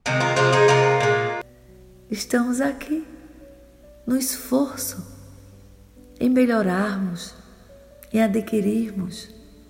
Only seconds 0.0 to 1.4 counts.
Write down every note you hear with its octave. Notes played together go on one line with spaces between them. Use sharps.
C3 D#3 G#3 C4
F4 A#4
C3 F3 G#3 C4 F4
D#4 G#4
C3 G#3 F4 A#4
A#2 G#3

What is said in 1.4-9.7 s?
estamos aqui no esforço em melhorarmos, em adquirirmos